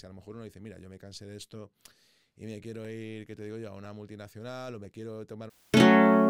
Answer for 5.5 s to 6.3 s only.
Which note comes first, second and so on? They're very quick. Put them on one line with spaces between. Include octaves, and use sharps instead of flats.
A3 C#4 F#3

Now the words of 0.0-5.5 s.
si a lo mejor uno dice, mira, yo me cansé de esto y me quiero ir, que te digo yo, a una multinacional o me quiero tomar